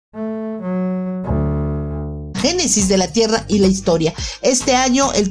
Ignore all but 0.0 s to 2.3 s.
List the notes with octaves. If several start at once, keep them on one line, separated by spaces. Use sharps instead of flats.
A3
F#3
D2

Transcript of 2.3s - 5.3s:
génesis de la tierra y la historia. Este año el